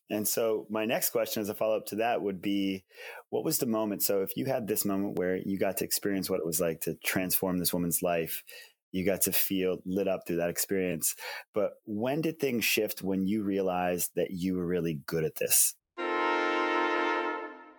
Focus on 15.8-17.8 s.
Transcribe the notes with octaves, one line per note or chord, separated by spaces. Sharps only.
C4 D#4 F4 A4 A#4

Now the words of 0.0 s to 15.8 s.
And so, my next question as a follow up to that would be what was the moment? So, if you had this moment where you got to experience what it was like to transform this woman's life, you got to feel lit up through that experience. But when did things shift when you realized that you were really good at this?